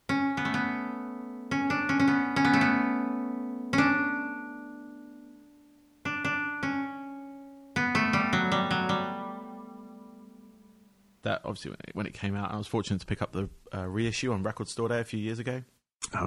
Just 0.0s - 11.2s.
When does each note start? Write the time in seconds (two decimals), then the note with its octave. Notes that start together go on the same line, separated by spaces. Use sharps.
0.09 C#4
0.37 B3
0.45 A3
0.54 B3
1.51 C#4
1.70 D4
1.89 C#4
2.00 C#4
2.08 B3
2.36 C#4
2.45 B3
2.53 A3
2.61 B3
3.73 C#4
3.78 D4
6.05 D4
6.25 D4
6.63 C#4
7.76 B3
7.95 A3
8.13 G3
8.33 F#3
8.52 G3
8.71 F#3
8.89 G3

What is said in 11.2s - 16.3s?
that obviously when it, when it came out. I was fortunate to pick up the uh, reissue on Record Store Day a few years ago. Oh,